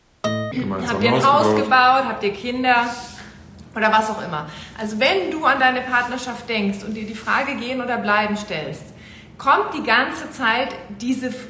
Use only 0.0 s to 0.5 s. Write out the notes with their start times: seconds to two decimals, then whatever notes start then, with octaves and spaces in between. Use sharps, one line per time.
0.24 A2 D#5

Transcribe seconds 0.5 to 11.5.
habt ihr ein Haus gebaut, habt ihr Kinder oder was auch immer. Also wenn du an deine Partnerschaft denkst und dir die Frage gehen oder bleiben stellst, kommt die ganze Zeit diese,